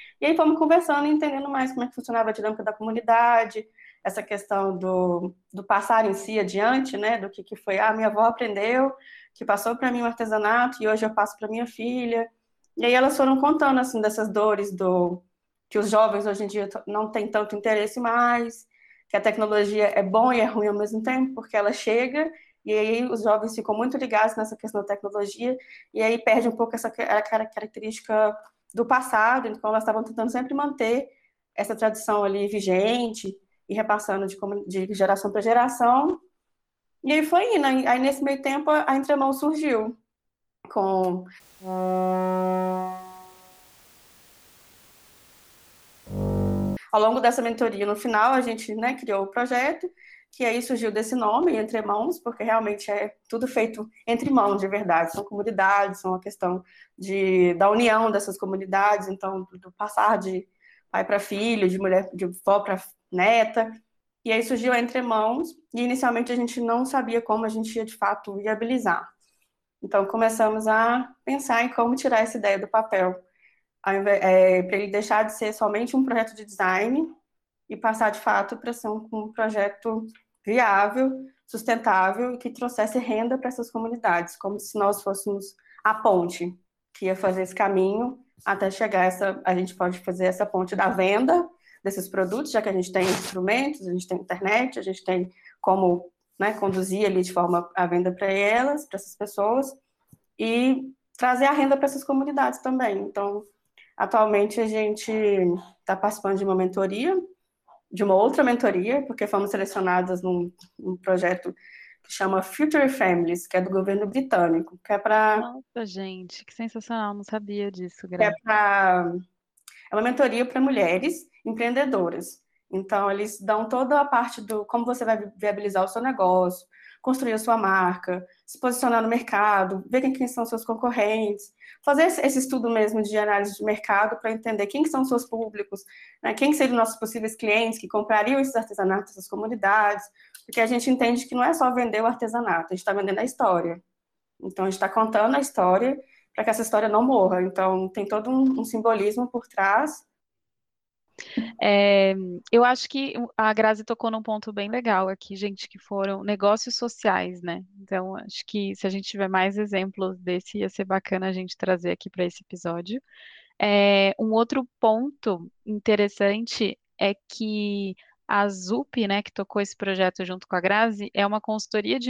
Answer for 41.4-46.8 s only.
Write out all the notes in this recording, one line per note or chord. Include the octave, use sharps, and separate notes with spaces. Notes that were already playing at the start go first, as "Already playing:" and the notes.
F#3
G1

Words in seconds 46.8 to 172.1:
ao longo dessa mentoria, no final, a gente né, criou o projeto que aí surgiu desse nome, Entre Mãos, porque realmente é tudo feito entre mãos, de verdade. São comunidades, são uma questão de, da união dessas comunidades, então, do passar de pai para filho, de mulher, de vó para neta. E aí surgiu Entre Mãos, e inicialmente a gente não sabia como a gente ia, de fato, viabilizar. Então, começamos a pensar em como tirar essa ideia do papel, é, para ele deixar de ser somente um projeto de design e passar de fato para ser um, um projeto viável, sustentável e que trouxesse renda para essas comunidades, como se nós fôssemos a ponte que ia fazer esse caminho até chegar essa, a gente pode fazer essa ponte da venda desses produtos, já que a gente tem instrumentos, a gente tem internet, a gente tem como né, conduzir ali de forma a venda para elas, para essas pessoas, e trazer a renda para essas comunidades também. Então, atualmente a gente está participando de uma mentoria de uma outra mentoria, porque fomos selecionadas num, num projeto que chama Future Families, que é do governo britânico, que é para... Nossa, gente, que sensacional, não sabia disso, É, pra, é uma mentoria para mulheres empreendedoras. Então, eles dão toda a parte do como você vai viabilizar o seu negócio, construir a sua marca, se posicionar no mercado, ver quem, são seus concorrentes, fazer esse, estudo mesmo de análise de mercado para entender quem são seus públicos, né, quem seriam nossos possíveis clientes que comprariam esses artesanatos essas comunidades, porque a gente entende que não é só vender o artesanato, a gente está vendendo a história. Então, a gente está contando a história para que essa história não morra. Então, tem todo um, um simbolismo por trás é, eu acho que a Grazi tocou num ponto bem legal aqui, gente, que foram negócios sociais, né? Então, acho que se a gente tiver mais exemplos desse, ia ser bacana a gente trazer aqui para esse episódio. É, um outro ponto interessante é que a ZUP, né, que tocou esse projeto junto com a Grazi, é uma consultoria de